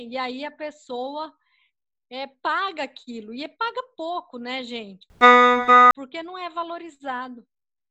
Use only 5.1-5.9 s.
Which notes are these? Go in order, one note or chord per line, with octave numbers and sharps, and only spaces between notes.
B3
B3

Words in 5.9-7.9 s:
Porque não é valorizado,